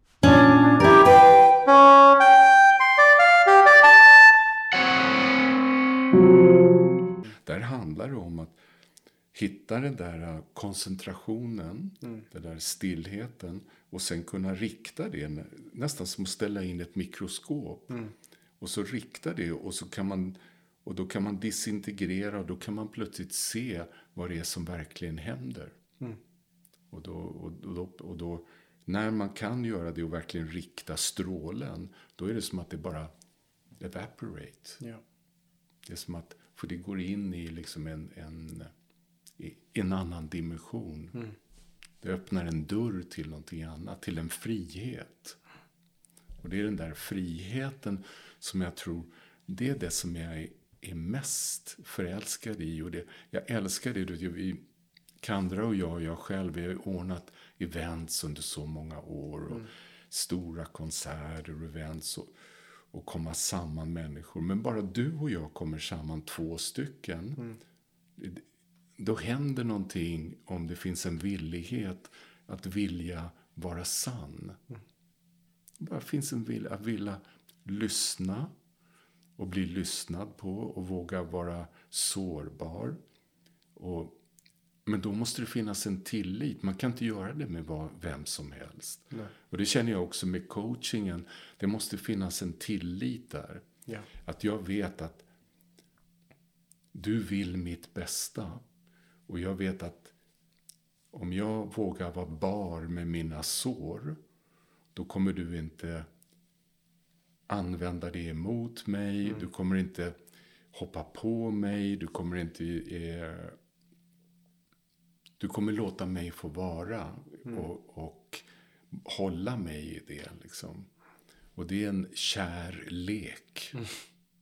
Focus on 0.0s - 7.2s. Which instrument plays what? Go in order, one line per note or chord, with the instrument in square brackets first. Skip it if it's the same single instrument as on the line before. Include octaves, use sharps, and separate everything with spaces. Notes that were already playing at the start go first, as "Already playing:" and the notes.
[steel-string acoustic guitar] A#2 C#4 [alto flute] D4
[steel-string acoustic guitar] E4 A#4 [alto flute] G4
[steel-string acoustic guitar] B4 [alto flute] G5
[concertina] C#4
G5
C6
D5
F5
G4
D5
A5
[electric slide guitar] C4 C#5 F#5
[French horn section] C3 F3 [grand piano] F#3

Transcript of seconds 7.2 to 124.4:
Där handlar det om att hitta den där koncentrationen, den där stillheten och sen kunna rikta det, nästan som att ställa in ett mikroskop. Och så rikta det och så kan man och då kan man disintegrera och då kan man plötsligt se vad det är som verkligen händer. Och, då, och, då, och då, när man kan göra det och verkligen rikta strålen, då är det som att det bara evaporate. Ja. Det är som att, för det går in i liksom en, en, i en annan dimension. Det öppnar en dörr till någonting annat, till en frihet. Och det är den där friheten som jag tror, det är det som jag är, är mest förälskad i. Och det, jag älskar det. du Vi, Kandra och jag och jag själv, vi har ordnat events under så många år. Och Stora konserter och events. Och, och komma samman människor. Men bara du och jag kommer samman två stycken. Då händer någonting om det finns en villighet att vilja vara sann. Det bara finns en vilja att vilja lyssna och bli lyssnad på och våga vara sårbar. Och, men då måste det finnas en tillit. Man kan inte göra det med vad, vem som helst. Nej. Och det känner jag också med coachingen. Det måste finnas en tillit där. Ja. Att jag vet att du vill mitt bästa. Och jag vet att om jag vågar vara bar med mina sår, då kommer du inte använda det emot mig. Du kommer inte hoppa på mig. Du kommer inte... Eh, du kommer låta mig få vara och, och hålla mig i det. Liksom. Och det är en kärlek.